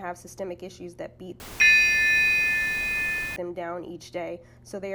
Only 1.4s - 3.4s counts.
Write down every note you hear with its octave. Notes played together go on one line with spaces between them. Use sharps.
A6 C7 D#7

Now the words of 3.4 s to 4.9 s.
them down each day, so they